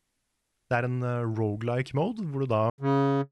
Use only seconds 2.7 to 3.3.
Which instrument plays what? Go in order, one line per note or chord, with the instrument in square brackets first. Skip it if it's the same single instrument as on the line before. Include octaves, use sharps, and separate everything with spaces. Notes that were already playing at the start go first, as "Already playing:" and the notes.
[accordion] C#3